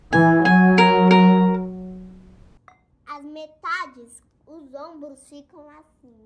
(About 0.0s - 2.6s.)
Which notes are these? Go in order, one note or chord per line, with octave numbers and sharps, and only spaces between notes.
E3 G#5
F#3 G#5
A#4
A#4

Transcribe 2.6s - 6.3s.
as metades, os ombros ficam assim.